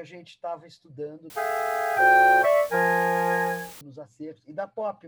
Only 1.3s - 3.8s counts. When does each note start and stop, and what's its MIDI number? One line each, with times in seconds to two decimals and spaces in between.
1.36 1.94 68
1.36 1.94 69
1.36 1.94 76
1.36 1.94 77
1.36 1.94 79
1.36 1.94 80
1.97 2.39 41
1.97 2.39 46
1.97 2.39 66
1.97 2.39 79
2.44 2.61 74
2.44 2.61 76
2.44 2.61 85
2.72 3.68 53
2.72 3.68 70
2.72 3.68 80